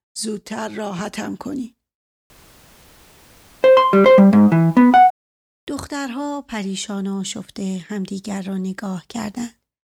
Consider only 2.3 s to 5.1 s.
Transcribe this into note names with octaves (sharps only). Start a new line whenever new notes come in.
C5
C6
G3
C5
G3
G#2
E3
B3
F#5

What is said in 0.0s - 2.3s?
زودتر راحتم کنین.